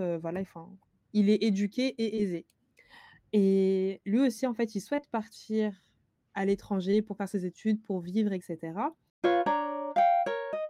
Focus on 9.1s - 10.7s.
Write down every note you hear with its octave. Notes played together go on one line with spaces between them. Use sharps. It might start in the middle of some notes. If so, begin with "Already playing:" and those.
F4 B4 C#5 F5
D4 C#5 A#5
F5 G5
A#4 C#5
D#5